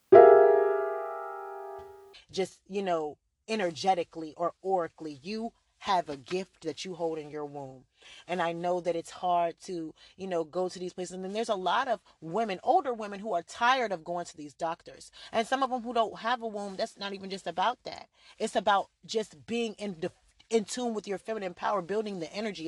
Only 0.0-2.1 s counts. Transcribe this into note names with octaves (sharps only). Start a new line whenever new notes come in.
G4 G#4 A#4 E5 F5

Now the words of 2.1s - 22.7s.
just, you know, energetically or oracally. You have a gift that you hold in your womb. And I know that it's hard to, you know, go to these places. And then there's a lot of women, older women, who are tired of going to these doctors. And some of them who don't have a womb, that's not even just about that. It's about just being in the in tune with your feminine power, building the energy.